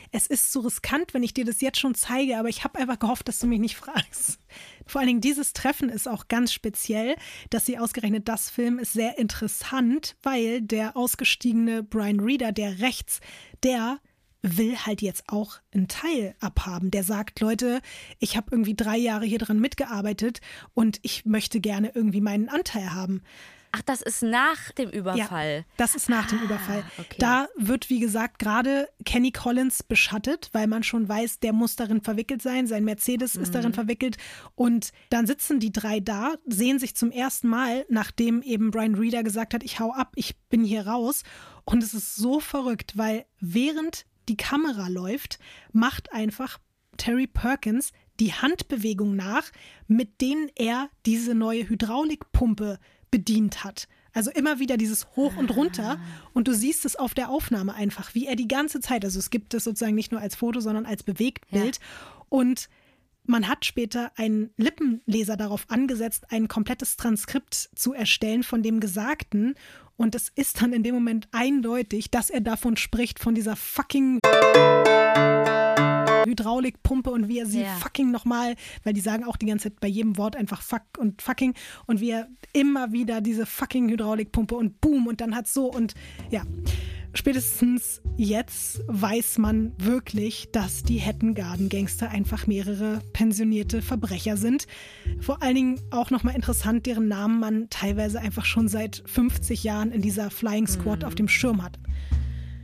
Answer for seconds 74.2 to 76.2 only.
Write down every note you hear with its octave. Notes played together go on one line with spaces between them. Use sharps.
A3 C5
D5
C5
D3 B4
A3 A4
D3
A3
D3
A3